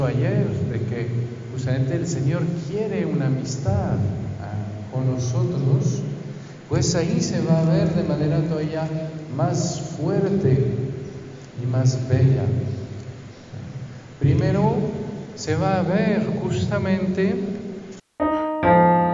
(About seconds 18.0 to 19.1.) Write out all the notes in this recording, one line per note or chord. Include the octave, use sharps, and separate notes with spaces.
D#4
F3